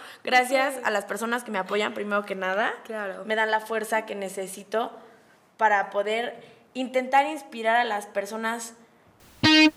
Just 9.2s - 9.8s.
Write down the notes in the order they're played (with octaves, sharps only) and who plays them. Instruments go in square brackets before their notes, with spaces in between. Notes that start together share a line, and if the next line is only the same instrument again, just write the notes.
[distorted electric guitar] D#4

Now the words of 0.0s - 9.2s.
gracias a las personas que me apoyan, primero que nada. Claro. Me dan la fuerza que necesito para poder intentar inspirar a las personas